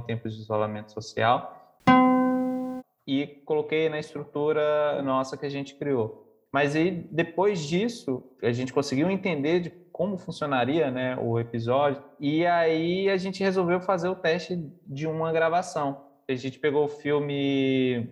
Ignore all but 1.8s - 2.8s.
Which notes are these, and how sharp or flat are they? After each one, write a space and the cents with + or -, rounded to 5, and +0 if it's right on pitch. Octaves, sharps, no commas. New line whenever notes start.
C4 -40